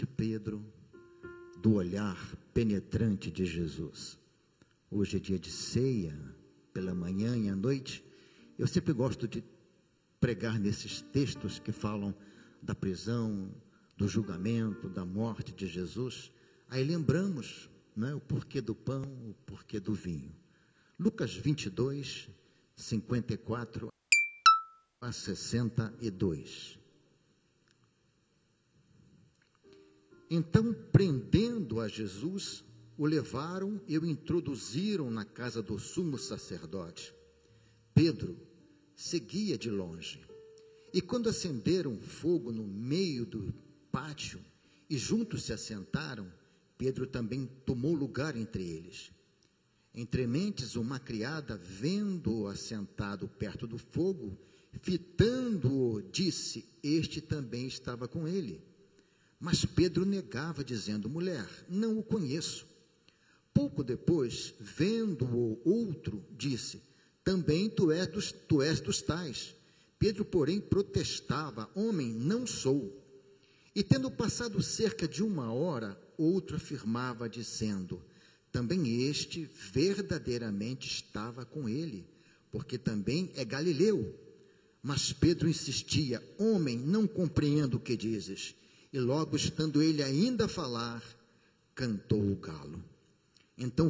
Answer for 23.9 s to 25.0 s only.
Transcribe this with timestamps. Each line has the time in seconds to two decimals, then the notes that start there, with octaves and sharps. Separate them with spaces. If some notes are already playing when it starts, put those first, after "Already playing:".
24.12 D7
24.46 E6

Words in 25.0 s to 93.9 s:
a 62. Então, prendendo a Jesus, o levaram e o introduziram na casa do sumo sacerdote. Pedro seguia de longe. E quando acenderam fogo no meio do pátio e juntos se assentaram, Pedro também tomou lugar entre eles. Entre mentes, uma criada, vendo-o assentado perto do fogo, fitando-o, disse: Este também estava com ele. Mas Pedro negava, dizendo: Mulher, não o conheço. Pouco depois, vendo-o outro, disse: Também tu és, dos, tu és dos tais. Pedro, porém, protestava: Homem, não sou. E tendo passado cerca de uma hora, outro afirmava, dizendo: Também este verdadeiramente estava com ele, porque também é galileu. Mas Pedro insistia: Homem, não compreendo o que dizes. E logo estando ele ainda a falar, cantou o galo. Então,